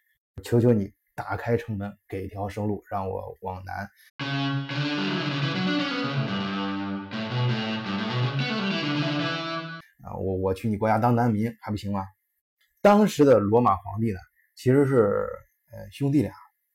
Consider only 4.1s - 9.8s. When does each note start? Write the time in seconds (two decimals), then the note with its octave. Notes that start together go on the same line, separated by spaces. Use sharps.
4.21 C#3
4.70 C#3
4.75 D3
4.98 G3
5.06 F#3
5.15 E3
5.22 D3
5.31 C#3
5.43 E3
5.55 F#3
5.67 D4
5.79 C#4
5.91 B3
6.04 C#3
6.16 A2
6.28 G2
6.40 G2
7.13 A2
7.31 B2
7.49 A2
7.86 G2
7.98 A2
8.10 B2
8.22 C#3
8.40 B3
8.50 A3
8.59 G3
8.71 E3
8.83 D3
8.96 D3
9.02 E3
9.07 D3
9.20 E3